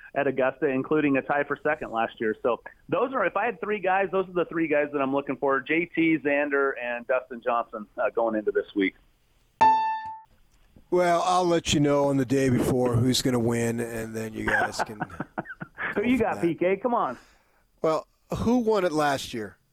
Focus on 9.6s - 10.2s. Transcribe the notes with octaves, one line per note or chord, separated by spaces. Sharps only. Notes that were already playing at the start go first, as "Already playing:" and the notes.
A5